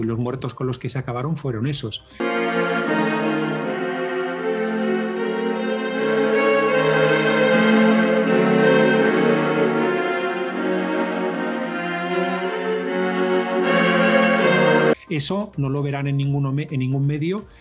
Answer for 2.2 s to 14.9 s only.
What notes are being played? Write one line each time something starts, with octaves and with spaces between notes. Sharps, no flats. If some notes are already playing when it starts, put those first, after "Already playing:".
Already playing: F3 A#3 C#4 F4
D#3 A3 C#4 D#4
F4
F3 C4 F#4
F3 A3 C4 A4
F#4
F#3 A3 C4 A#4
C5
D#3 A3 C#4
C#5
D#3 A3 C#4 C5
F3 A3 C#4
D#3 F#3 A3 C4
C5
D#3 F#3 A#3 C#4 A4
F#3 C4 F4
F#3 A#3 C#4 D#4
F3 C4 D#4
F4
F#3 C4
A4
F#3 A#3 C#4 F#4
F3 A3 C4 C#5
C#5
D#3 F#3 A#3 C5